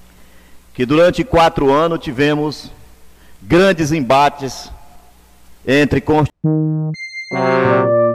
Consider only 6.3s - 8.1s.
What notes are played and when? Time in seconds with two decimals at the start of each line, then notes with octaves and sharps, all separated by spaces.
6.44 D#3
6.94 C7
7.32 C3 F#3
7.65 A#2 D5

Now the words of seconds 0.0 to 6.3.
Que durante quatro anos tivemos grandes embates entre,